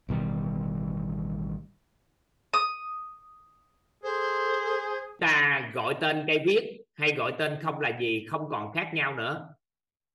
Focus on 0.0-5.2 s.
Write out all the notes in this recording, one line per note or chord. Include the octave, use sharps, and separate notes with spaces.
A1 B2 D#3 G3
D#6
G#4 A4 C5